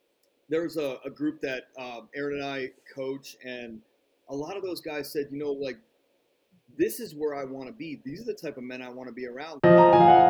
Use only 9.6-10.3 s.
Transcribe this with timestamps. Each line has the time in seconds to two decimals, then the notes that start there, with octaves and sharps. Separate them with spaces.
9.63 F3 D#5
9.78 A#5
9.93 F3 G#5
10.01 F5
10.08 F#5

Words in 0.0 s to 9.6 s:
there's a, a group that um, Aaron and I coach, and a lot of those guys said, you know, like, this is where I want to be. These are the type of men I want to be around.